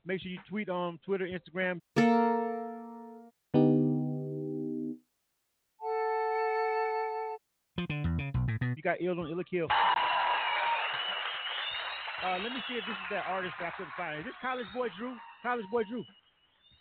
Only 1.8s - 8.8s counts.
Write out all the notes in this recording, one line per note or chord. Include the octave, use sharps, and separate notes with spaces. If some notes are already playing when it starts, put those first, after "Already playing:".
A#3 A4
D3 B3 D#4 G4
A4 F#5 A5
F3
D3
E2
C#3
B1
A2
B2